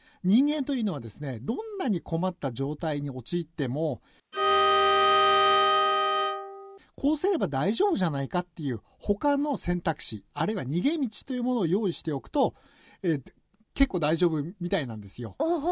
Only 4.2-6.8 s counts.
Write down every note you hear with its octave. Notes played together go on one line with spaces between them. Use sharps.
G4 D#5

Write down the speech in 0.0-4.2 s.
人間というのはですねどんなに困った状態に陥っても